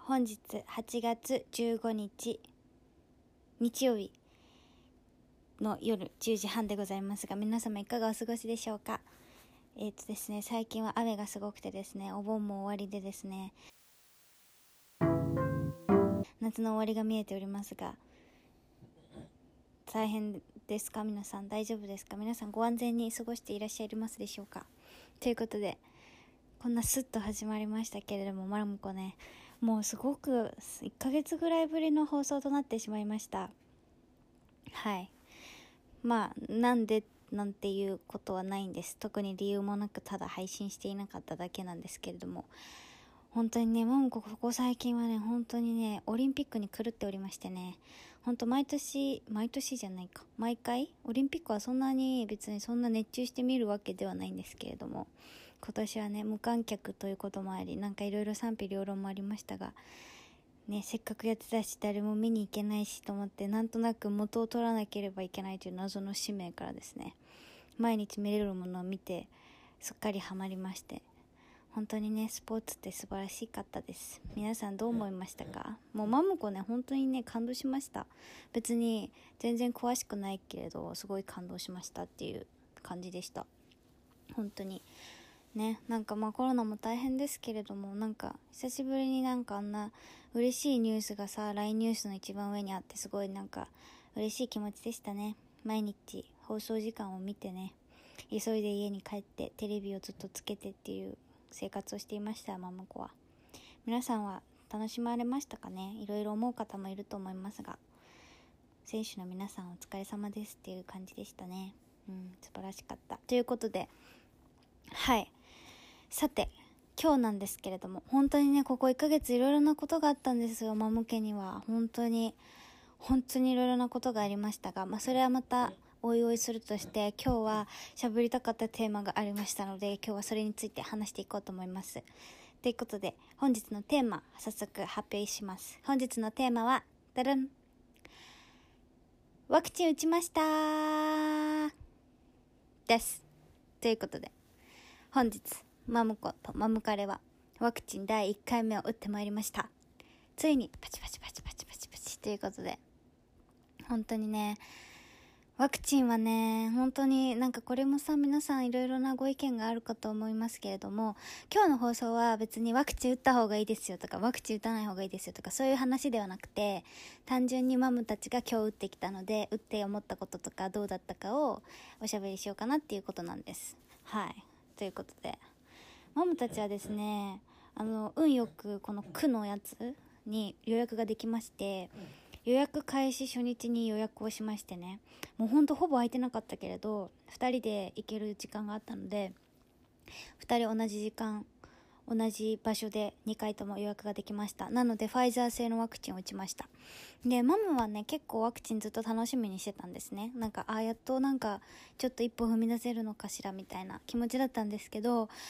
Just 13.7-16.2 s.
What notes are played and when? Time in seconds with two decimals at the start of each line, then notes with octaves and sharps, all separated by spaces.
15.01 G#1 D#2 C#3 E3 E4
15.37 C5
15.89 F#2 A2 G3 E4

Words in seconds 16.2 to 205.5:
夏の終わりが見えておりますが、大変ですか？皆さん大丈夫ですか？皆さんご安全に過ごしていらっしゃいますでしょうか？ということで、こんなスッと始まりましたけれども、まるもこね、もうすごく1ヶ月ぐらいぶりの放送となってしまいました。はい。まあ、なんでなんていうことはないんです。特に理由もなくただ配信していなかっただけなんですけれども。本当にねもうここ最近はね本当にねオリンピックに狂っておりましてね。本当毎年毎年じゃないか。毎回オリンピックはそんなに別にそんな熱中して見るわけではないんですけれども。今年はね無観客ということもありなんかいろいろ賛否両論もありましたが。ね、せっかくやってたし誰も見に行けないしと思ってなんとなく元を取らなければいけないという謎の使命からですね毎日見れるものを見てすっかりハマりまして本当にねスポーツって素晴らしかったです。皆さんどう思いましたか？もうマムコね本当にね感動しました。別に全然詳しくないけれどすごい感動しましたっていう感じでした。本当に。ねなんかまあコロナも大変ですけれどもなんか久しぶりになんかあんな 嬉しいニュースがさ LINE ニュースの一番上にあってすごいなんか 嬉しい気持ちでしたね。毎日放送時間を見てね。急いで家に帰ってテレビをずっとつけてっていう生活をしていましたママ子は。皆さんは楽しまれましたかね？いろいろ思う方もいると思いますが選手の皆さんお疲れ様ですっていう感じでしたね。うん素晴らしかった。ということではいさて、今日なんですけれども、本当にね、ここ1ヶ月いろいろなことがあったんですよ、マム家には。本当に、本当にいろいろなことがありましたが、まあそれはまた、おいおいするとして、今日は喋りたかったテーマがありましたので、今日はそれについて話していこうと思います。ということで、本日のテーマ、早速発表します。本日のテーマは、ダルンワクチン打ちましたです。ということで、本日、マムコとマムカレは ワクチン第1回目を打ってまいりました。ついにパチパチパチパチパチパチということで、本当にね、ワクチンはね、本当になんかこれもさ、皆さんいろいろなご意見があるかと思いますけれども、今日の放送は別にワクチン打った方がいいですよとか、ワクチン打たない方がいいですよとか、そういう話ではなくて、単純にマムたちが今日打ってきたので、打って思ったこととかどうだったかをおしゃべりしようかなっていうことなんです。はい。ということで。マムたちはですねあの運よくこの区のやつに予約ができまして予約開始初日に予約をしましてね もうほんとほぼ空いてなかったけれど2人で行ける時間があったので 2人同じ時間 同じ場所で2回とも予約ができました。なので、ファイザー製のワクチンを打ちました。で、マムはね、結構ワクチンずっと楽しみにしてたんですね。なんか、ああ、やっとなんか、ちょっと一歩踏み出せるのかしら、みたいな気持ちだったんですけど、